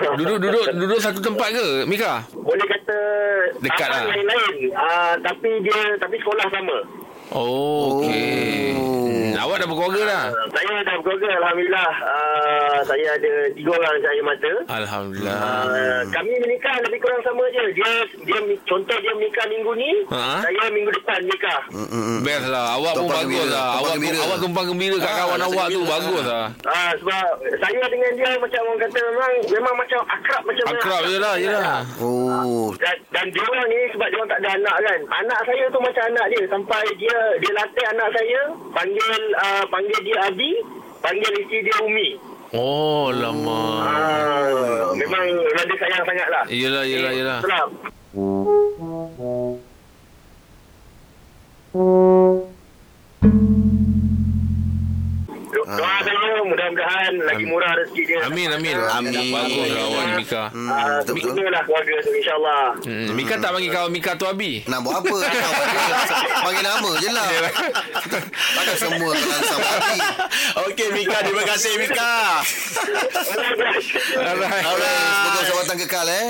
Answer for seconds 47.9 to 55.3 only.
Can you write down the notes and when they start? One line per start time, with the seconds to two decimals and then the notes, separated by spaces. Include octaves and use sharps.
48.15 G2
48.45 G#4
48.79 E3
49.17 B2
51.75 F#3
53.22 F1 G#3 A3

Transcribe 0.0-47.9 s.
Duduk duduk duduk satu tempat ke Mika? Boleh kata Dekat lah. lain-lain. Ah, tapi dia tapi sekolah sama. Oh, okey. Oh. Hmm, awak dah berkeluarga dah? Uh, saya dah berkeluarga Alhamdulillah uh, Saya ada tiga orang cahaya mata Alhamdulillah. uh, Kami menikah lebih kurang sama je Dia dia Contoh dia menikah minggu ni Ha? Saya minggu depan nikah Hmm. Best lah Awak pun Tumpang bagus gembira, lah tumpang Awak gembira. awak tumpang gembira kat Ah, kawan awak tu gembira. Bagus lah uh, Sebab saya dengan dia macam orang kata Memang memang macam akrab macam Akrab je lah Yelah Oh. dan, dan dia orang ni sebab dia orang tak ada anak kan anak saya tu macam anak dia sampai dia dia latih anak saya panggil uh, panggil dia Abi panggil isteri dia Umi Oh lama Ah, memang rada sayang sangat lah. Yelah yelah yelah Itulah.